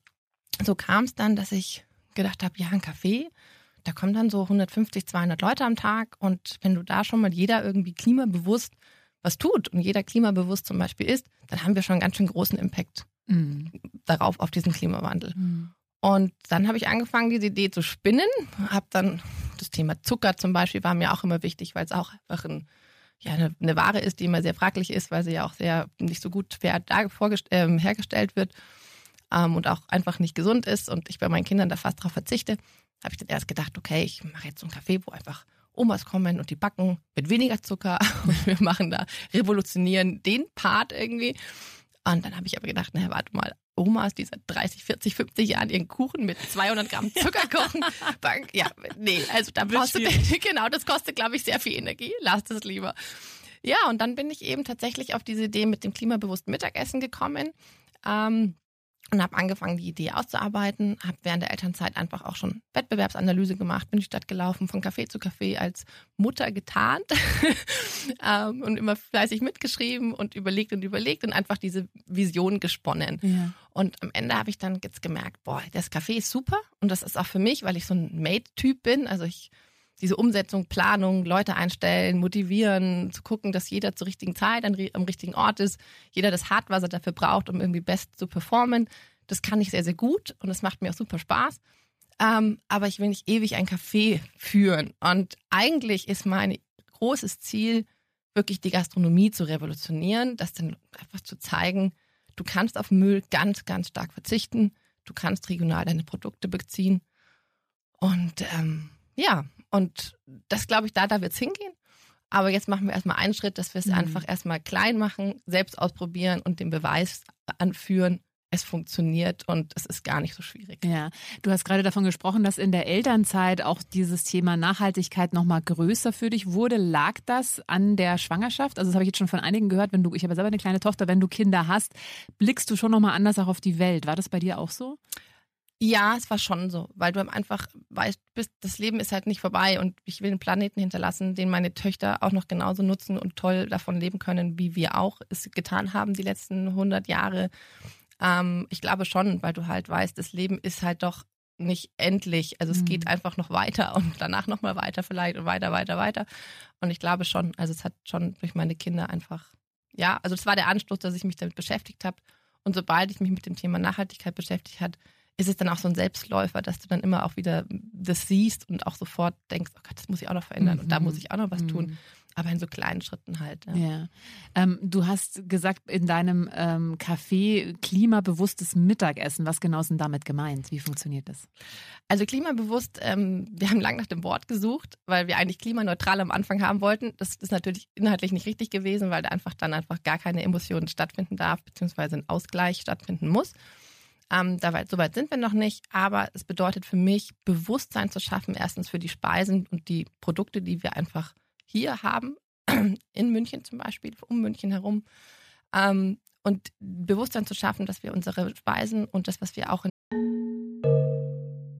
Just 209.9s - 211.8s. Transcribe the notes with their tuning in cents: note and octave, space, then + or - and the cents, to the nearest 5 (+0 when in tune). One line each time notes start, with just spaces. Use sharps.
A#3 +5 G#4 +40
D3 -40 A#4 +0 D#5 +25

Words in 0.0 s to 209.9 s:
so kam es dann, dass ich gedacht habe, ja, ein Kaffee, da kommen dann so 150, 200 Leute am Tag und wenn du da schon mal jeder irgendwie klimabewusst was tut und jeder klimabewusst zum Beispiel ist, dann haben wir schon einen ganz schön großen Impact mhm. darauf, auf diesen Klimawandel. Mhm. Und dann habe ich angefangen, diese Idee zu spinnen. Habe dann das Thema Zucker zum Beispiel war mir auch immer wichtig, weil es auch einfach ein, ja, eine, eine, Ware ist, die immer sehr fraglich ist, weil sie ja auch sehr nicht so gut fair da, äh, hergestellt wird ähm, und auch einfach nicht gesund ist. Und ich bei meinen Kindern da fast drauf verzichte, habe ich dann erst gedacht, okay, ich mache jetzt so einen Kaffee, wo einfach Omas kommen und die backen mit weniger Zucker und wir machen da, revolutionieren den Part irgendwie. Und dann habe ich aber gedacht, naja, warte mal, Omas, die seit 30, 40, 50 Jahren ihren Kuchen mit 200 Gramm Zucker kochen. ja, nee, also da brauchst du, genau, das kostet, glaube ich, sehr viel Energie. Lass es lieber. Ja, und dann bin ich eben tatsächlich auf diese Idee mit dem klimabewussten Mittagessen gekommen. Ähm, und habe angefangen, die Idee auszuarbeiten, habe während der Elternzeit einfach auch schon Wettbewerbsanalyse gemacht, bin die Stadt gelaufen, von Café zu Café als Mutter getarnt ähm, und immer fleißig mitgeschrieben und überlegt und überlegt und einfach diese Vision gesponnen. Ja. Und am Ende habe ich dann jetzt gemerkt, boah, das Café ist super und das ist auch für mich, weil ich so ein Made-Typ bin, also ich diese Umsetzung, Planung, Leute einstellen, motivieren, zu gucken, dass jeder zur richtigen Zeit am richtigen Ort ist, jeder das hat, was er dafür braucht, um irgendwie best zu performen. Das kann ich sehr, sehr gut und das macht mir auch super Spaß. Ähm, aber ich will nicht ewig ein Café führen. Und eigentlich ist mein großes Ziel, wirklich die Gastronomie zu revolutionieren, das dann einfach zu zeigen, du kannst auf Müll ganz, ganz stark verzichten, du kannst regional deine Produkte beziehen. Und ähm, ja, und das glaube ich, da, da wird's hingehen. Aber jetzt machen wir erstmal einen Schritt, dass wir es mhm. einfach erstmal klein machen, selbst ausprobieren und den Beweis anführen, es funktioniert und es ist gar nicht so schwierig. Ja, du hast gerade davon gesprochen, dass in der Elternzeit auch dieses Thema Nachhaltigkeit nochmal größer für dich wurde. Lag das an der Schwangerschaft? Also das habe ich jetzt schon von einigen gehört, wenn du, ich habe selber eine kleine Tochter, wenn du Kinder hast, blickst du schon nochmal anders auch auf die Welt. War das bei dir auch so? Ja, es war schon so, weil du einfach weißt, bist, das Leben ist halt nicht vorbei und ich will einen Planeten hinterlassen, den meine Töchter auch noch genauso nutzen und toll davon leben können, wie wir auch es getan haben die letzten 100 Jahre. Ähm, ich glaube schon, weil du halt weißt, das Leben ist halt doch nicht endlich. Also es mhm. geht einfach noch weiter und danach nochmal weiter vielleicht und weiter, weiter, weiter. Und ich glaube schon, also es hat schon durch meine Kinder einfach, ja, also es war der Anstoß, dass ich mich damit beschäftigt habe. Und sobald ich mich mit dem Thema Nachhaltigkeit beschäftigt hat, ist es dann auch so ein Selbstläufer, dass du dann immer auch wieder das siehst und auch sofort denkst, oh Gott, das muss ich auch noch verändern mhm. und da muss ich auch noch was mhm. tun aber in so kleinen Schritten halt. Ja. ja. Ähm, du hast gesagt, in deinem ähm, Café klimabewusstes Mittagessen. Was genau ist denn damit gemeint? Wie funktioniert das? Also klimabewusst, ähm, wir haben lang nach dem Wort gesucht, weil wir eigentlich klimaneutral am Anfang haben wollten. Das ist natürlich inhaltlich nicht richtig gewesen, weil da einfach dann einfach gar keine Emotion stattfinden darf, beziehungsweise ein Ausgleich stattfinden muss. Ähm, da weit, so weit sind wir noch nicht, aber es bedeutet für mich, Bewusstsein zu schaffen, erstens für die Speisen und die Produkte, die wir einfach hier haben, in München zum Beispiel, um München herum. Ähm, und Bewusstsein zu schaffen, dass wir unsere Speisen und das, was wir auch in